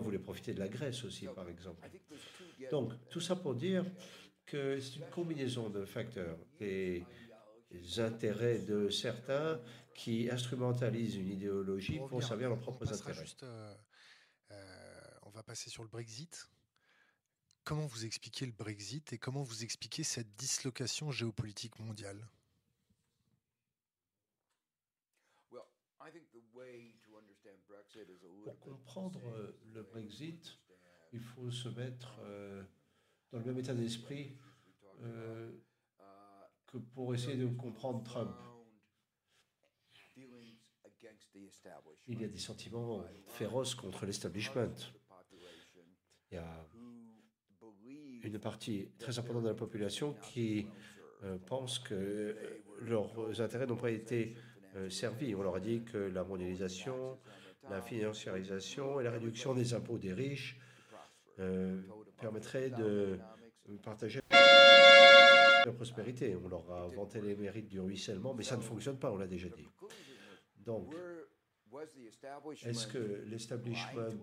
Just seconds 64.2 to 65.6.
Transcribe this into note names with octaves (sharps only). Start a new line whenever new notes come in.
C#5 F5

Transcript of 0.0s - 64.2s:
on voulait profiter de la Grèce aussi, par exemple. Donc tout ça pour dire que c'est une combinaison de facteurs. Les, intérêts de certains qui instrumentalisent une idéologie pour, servir leurs propres intérêts. Euh, euh, on va passer sur le Brexit. Comment vous expliquez le Brexit et comment vous expliquez cette dislocation géopolitique mondiale? Pour comprendre euh, le Brexit, il faut se mettre euh, dans le même état d'esprit euh, que pour essayer de comprendre Trump. Il y a des sentiments féroces contre l'establishment. Il y a une partie très importante de la population qui pense que leurs intérêts n'ont pas été euh, servi. On leur a dit que la mondialisation, la financiarisation et la réduction des impôts des riches euh, permettraient de partager